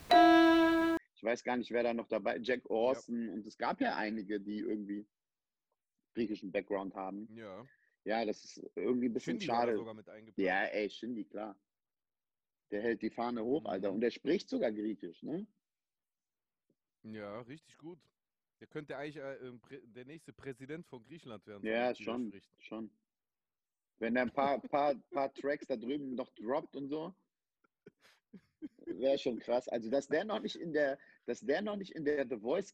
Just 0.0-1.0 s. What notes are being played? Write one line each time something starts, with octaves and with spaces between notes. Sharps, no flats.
E4 F5